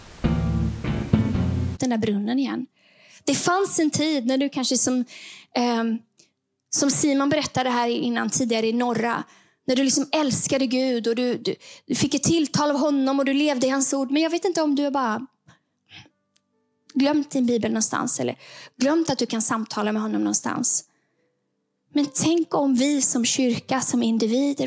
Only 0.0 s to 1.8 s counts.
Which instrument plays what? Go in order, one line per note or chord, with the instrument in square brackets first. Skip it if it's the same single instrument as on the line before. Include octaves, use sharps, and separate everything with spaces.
[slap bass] D2 A2 E3 A#3
G#1 C#2 A#2 D3
G#2 A3 B3 C#4
F2 B2 F3 G3